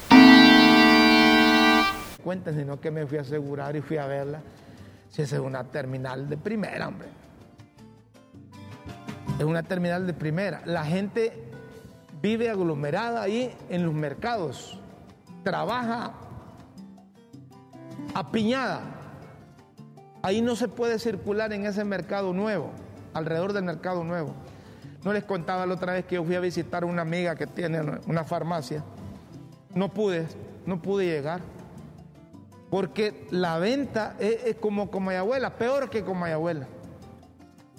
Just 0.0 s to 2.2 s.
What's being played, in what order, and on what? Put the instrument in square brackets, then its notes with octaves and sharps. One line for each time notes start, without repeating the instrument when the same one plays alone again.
[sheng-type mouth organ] A3 F#5 B5 [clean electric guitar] A#3 D#4 A#5 [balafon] C4 [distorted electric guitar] G4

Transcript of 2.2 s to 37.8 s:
cuenten, sino que me fui a asegurar y fui a verla. Si esa es una terminal de primera, hombre. Es una terminal de primera. La gente vive aglomerada ahí en los mercados. Trabaja apiñada Ahí no se puede circular en ese mercado nuevo, alrededor del mercado nuevo. No les contaba la otra vez que yo fui a visitar a una amiga que tiene una farmacia. No pude, no pude llegar. Porque la venta es, como como abuela, peor que como abuela.